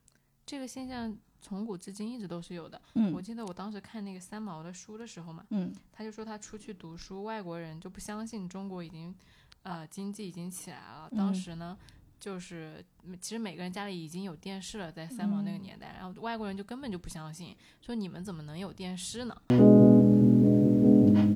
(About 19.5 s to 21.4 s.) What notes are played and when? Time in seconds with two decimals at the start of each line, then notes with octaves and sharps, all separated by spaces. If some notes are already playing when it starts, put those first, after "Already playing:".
Already playing: B2
19.58 G#3 B3 D4
19.79 B2
19.99 G#3 B3 D4
20.20 B2
20.41 G#3 B3 D4
20.61 B2
20.82 G#3 B3 D4
21.03 G#2